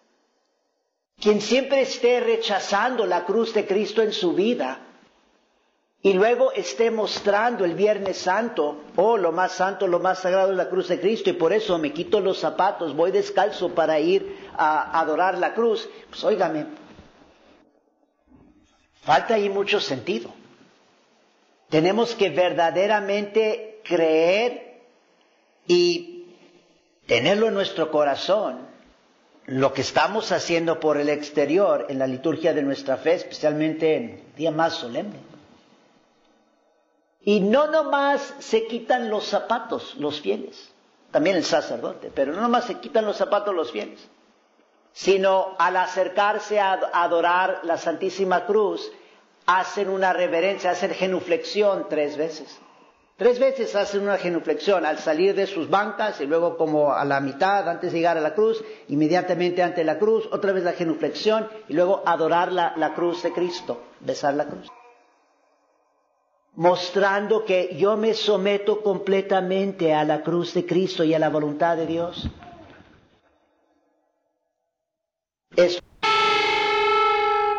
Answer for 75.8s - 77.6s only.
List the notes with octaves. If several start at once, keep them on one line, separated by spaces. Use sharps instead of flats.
G#4 A4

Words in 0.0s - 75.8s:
Quien siempre esté rechazando la cruz de Cristo en su vida y luego esté mostrando el Viernes Santo, oh, lo más santo, lo más sagrado es la cruz de Cristo y por eso me quito los zapatos, voy descalzo para ir a adorar la cruz, pues óigame, falta ahí mucho sentido. Tenemos que verdaderamente creer y tenerlo en nuestro corazón lo que estamos haciendo por el exterior en la liturgia de nuestra fe, especialmente en día más solemne. Y no nomás se quitan los zapatos los fieles, también el sacerdote, pero no nomás se quitan los zapatos los fieles, sino al acercarse a adorar la Santísima Cruz, hacen una reverencia, hacen genuflexión tres veces. Tres veces hacen una genuflexión al salir de sus bancas y luego como a la mitad antes de llegar a la cruz, inmediatamente ante la cruz, otra vez la genuflexión y luego adorar la, la cruz de Cristo, besar la cruz. Mostrando que yo me someto completamente a la cruz de Cristo y a la voluntad de Dios. Es